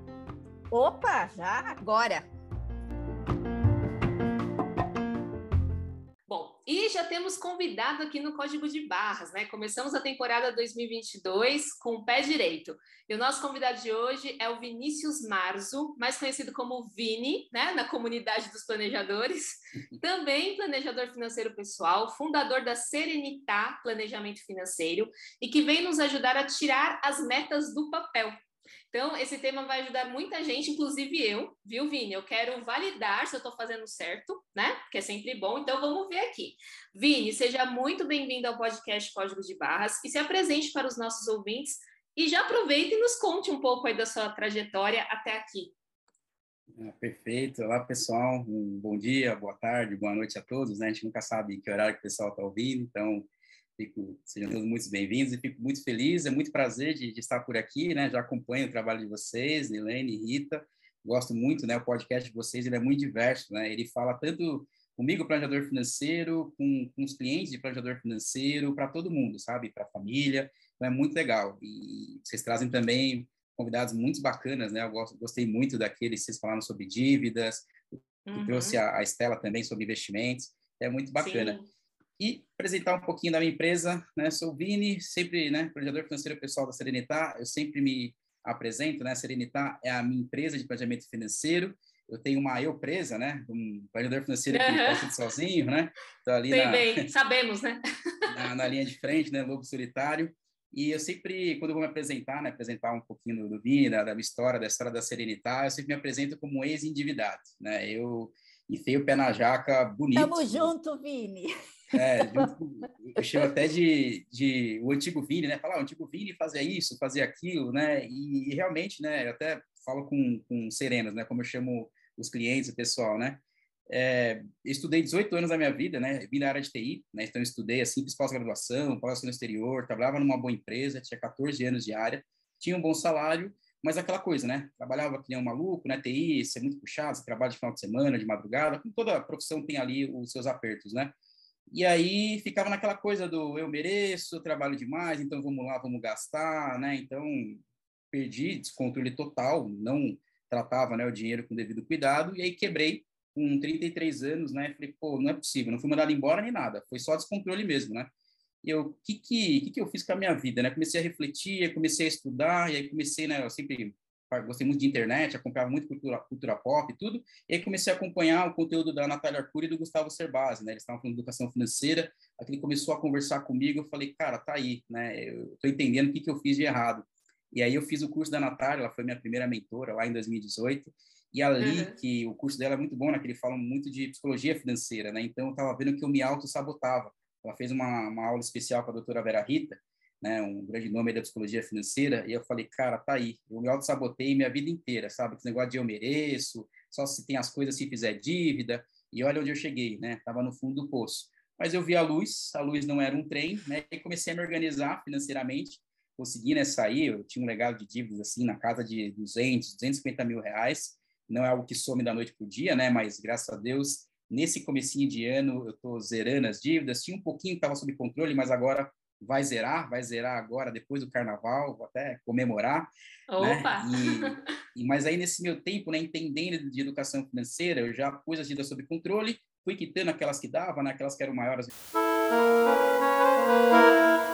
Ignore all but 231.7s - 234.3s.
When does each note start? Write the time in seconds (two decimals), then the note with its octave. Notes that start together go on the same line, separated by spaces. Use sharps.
231.94 E4 A4
232.30 A#3 A#4
232.65 C#4 B4
233.01 C#4 C#5
233.19 B4
233.24 C5
233.36 A#3
233.48 B4
233.72 E4 A#4